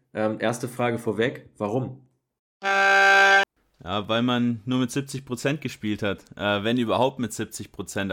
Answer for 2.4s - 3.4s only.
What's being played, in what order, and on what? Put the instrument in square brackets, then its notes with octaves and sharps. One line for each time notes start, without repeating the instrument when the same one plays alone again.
[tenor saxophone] G3